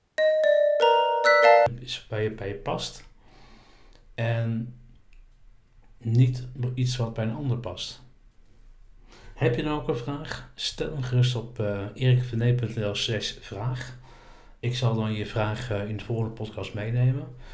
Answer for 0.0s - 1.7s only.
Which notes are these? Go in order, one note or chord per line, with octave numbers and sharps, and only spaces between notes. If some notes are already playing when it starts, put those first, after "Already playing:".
D#5
D5
A#4 B4 A#5
D5 E6 F#6 B6
A#4 D5 F5 A5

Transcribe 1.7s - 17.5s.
bij, je, bij je past. En niet iets wat bij een ander past. Heb je nou ook een vraag? Stel hem gerust op uh, erikvernee.nl slash vraag. Ik zal dan je vraag uh, in de volgende podcast meenemen.